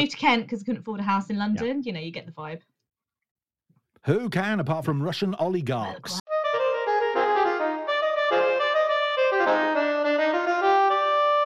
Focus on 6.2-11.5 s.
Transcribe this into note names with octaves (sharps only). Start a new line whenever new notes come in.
D#5
D5
A#4
C5
A#4
G#4
A#4
C4 F4 G#4
G4
F4
D#4
D5
D#5
D5
F4 G#4 C5
D5
D#5
D5
C5
G4
F4
G#3 C4 D#4
D4
D4
D#4
F4
F4
G4
D5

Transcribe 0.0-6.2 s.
move to Kent because I couldn't afford a house in London. You know, you get the vibe. Who can, apart from Russian Well, oligarchs?